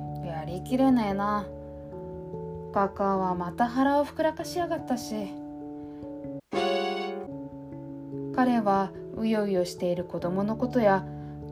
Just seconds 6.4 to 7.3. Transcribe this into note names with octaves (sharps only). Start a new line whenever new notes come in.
G3 G#3 F4 C#5 F#5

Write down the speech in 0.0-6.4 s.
やりきれねえな。カカはまた腹を膨らかしやがったし。